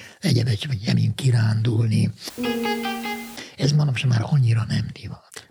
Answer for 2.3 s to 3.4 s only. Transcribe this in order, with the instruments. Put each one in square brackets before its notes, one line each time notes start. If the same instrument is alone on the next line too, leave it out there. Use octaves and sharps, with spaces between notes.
[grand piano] B3
[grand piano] A#3 [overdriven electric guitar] G#4
[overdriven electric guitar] G#4
G4
G#4